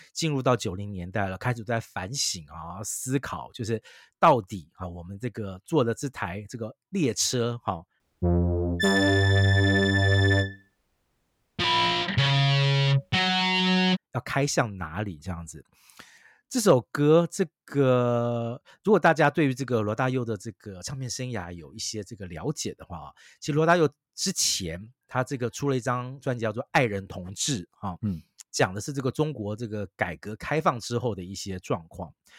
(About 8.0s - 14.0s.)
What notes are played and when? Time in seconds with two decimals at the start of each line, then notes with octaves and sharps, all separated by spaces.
8.22 F2
8.79 G2 A6
11.59 F3 B5
12.18 C#3
13.14 F#3 F#4